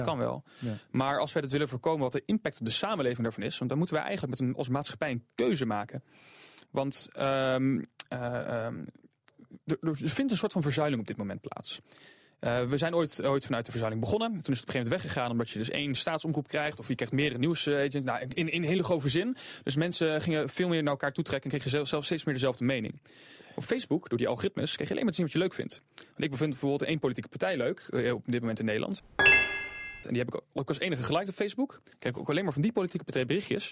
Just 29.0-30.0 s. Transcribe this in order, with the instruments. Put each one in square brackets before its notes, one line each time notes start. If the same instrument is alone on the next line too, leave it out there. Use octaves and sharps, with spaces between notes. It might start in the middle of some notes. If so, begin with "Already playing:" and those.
[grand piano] G#6
E7
C7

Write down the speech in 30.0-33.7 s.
En die heb ik ook als enige geliked op Facebook. Krijg ik ook alleen maar van die politieke partij berichtjes.